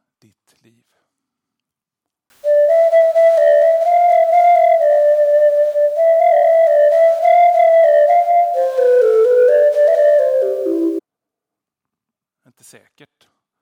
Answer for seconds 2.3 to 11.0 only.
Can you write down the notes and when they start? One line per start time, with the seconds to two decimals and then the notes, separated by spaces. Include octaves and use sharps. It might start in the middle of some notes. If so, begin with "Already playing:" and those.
2.44 D5
2.68 E5
2.92 E5
3.15 E5
3.38 D5
3.62 E5
3.80 E5
3.85 F5
4.09 E5
4.27 E5
4.32 F5
4.55 E5
4.79 D5
5.97 E5
6.20 F5
6.32 D5
6.43 E5
6.67 D5
6.90 E5
7.22 F5
7.53 E5
7.84 D5
8.08 F5
8.55 C5
8.78 B4
9.02 A4
9.25 B4
9.48 D5
9.72 D5
9.88 E5
9.95 D5
10.19 C5
10.42 G4
10.66 E4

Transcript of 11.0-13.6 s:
Det är inte säkert